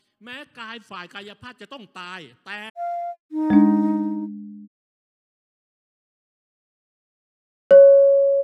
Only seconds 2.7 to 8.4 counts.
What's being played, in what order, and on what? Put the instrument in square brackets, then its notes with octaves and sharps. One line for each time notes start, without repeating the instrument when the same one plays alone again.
[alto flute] F5
D#4
[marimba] G#3 D4
[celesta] C#5